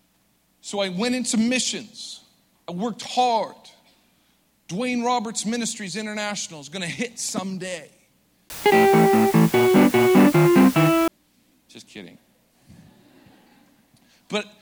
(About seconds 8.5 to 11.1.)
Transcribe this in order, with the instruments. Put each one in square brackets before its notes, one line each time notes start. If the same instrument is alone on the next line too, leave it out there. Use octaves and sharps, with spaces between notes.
[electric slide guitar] G#4
A2 G4
E3 A3
A2
E3 A3
A#2 F#4
G3 B3 D4
A#2 F#4
G3 B3 D4
D#3 F4
G3 C4
D#3 E4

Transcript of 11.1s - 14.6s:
Just kidding. But